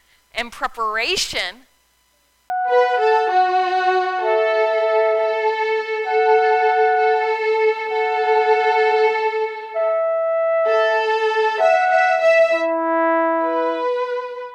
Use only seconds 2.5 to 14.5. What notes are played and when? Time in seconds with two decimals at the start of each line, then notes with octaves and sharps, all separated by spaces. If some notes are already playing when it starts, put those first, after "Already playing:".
Already playing: F#5
2.68 B4
3.00 A4
3.31 F#4
4.22 A4 E5
5.16 A4
6.07 A4 F#5
6.99 A4
7.92 A4 F#5
9.76 E5
10.68 A4
11.60 E5 F#5
11.91 E5
12.22 E5
12.53 E4
13.45 B4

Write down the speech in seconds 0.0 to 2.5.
in preparation